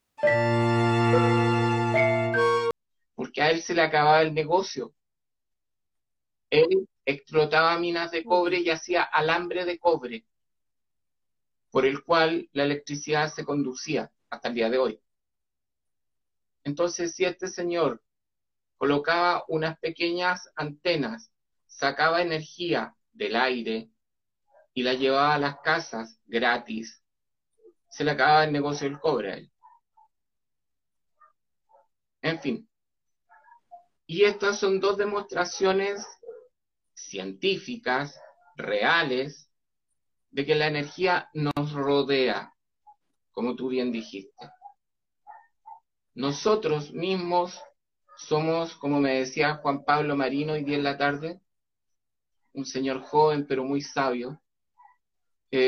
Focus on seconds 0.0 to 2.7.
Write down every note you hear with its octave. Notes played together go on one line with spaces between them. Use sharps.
A#2 D5 F5 A5 B6
B4
E5 C7 C#7
A#4 C#6 G6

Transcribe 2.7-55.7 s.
porque a él se le acababa el negocio. Él explotaba minas de cobre y hacía alambre de cobre, por el cual la electricidad se conducía hasta el día de hoy. Entonces, si este señor colocaba unas pequeñas antenas, sacaba energía del aire y la llevaba a las casas gratis, se le acababa el negocio del cobre a él. En fin. Y estas son dos demostraciones científicas, reales, de que la energía nos rodea, como tú bien dijiste. Nosotros mismos somos, como me decía Juan Pablo Marino hoy día en la tarde, un señor joven pero muy sabio,